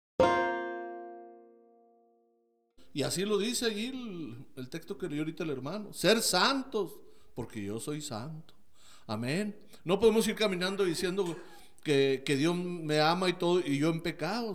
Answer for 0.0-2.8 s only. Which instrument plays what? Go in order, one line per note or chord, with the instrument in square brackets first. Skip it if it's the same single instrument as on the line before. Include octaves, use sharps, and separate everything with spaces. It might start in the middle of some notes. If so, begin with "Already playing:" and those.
[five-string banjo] A#3 F4 [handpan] C5